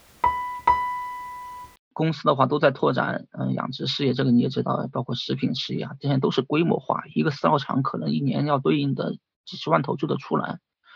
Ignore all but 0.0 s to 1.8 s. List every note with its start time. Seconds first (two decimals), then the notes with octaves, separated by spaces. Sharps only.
0.24 B5
0.67 B5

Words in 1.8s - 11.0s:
公司的话都在拓展嗯养殖事业，这个你也知道，包括食品事业啊，这些都是规模化，一个饲料厂可能一年要对应的几十万头猪的出栏。